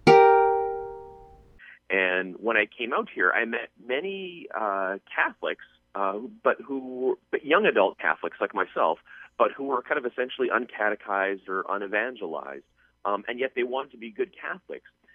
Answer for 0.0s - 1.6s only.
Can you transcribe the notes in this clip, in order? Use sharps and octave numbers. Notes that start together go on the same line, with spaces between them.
G4 A#4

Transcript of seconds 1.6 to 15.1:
And when I came out here, I met many uh, Catholics, uh, but who were but young adult Catholics like myself, but who were kind of essentially uncatechized or unevangelized, um, and yet they wanted to be good Catholics.